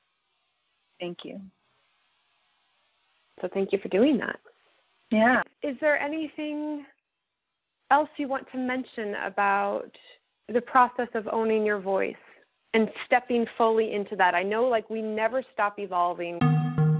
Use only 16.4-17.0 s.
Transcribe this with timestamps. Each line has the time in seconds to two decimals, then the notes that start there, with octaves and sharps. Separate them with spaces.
16.41 D#3 B3
16.78 D#3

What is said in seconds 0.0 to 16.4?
Thank you. So thank you for doing that. Yeah. Is there anything else you want to mention about the process of owning your voice and stepping fully into that? I know like we never stop evolving,